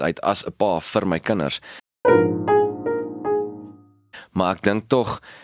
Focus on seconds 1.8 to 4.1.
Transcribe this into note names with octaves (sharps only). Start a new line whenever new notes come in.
B4
A#1 G#2 F3 A#4
G#4
A#4
G#4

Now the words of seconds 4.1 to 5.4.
maar ek dink tog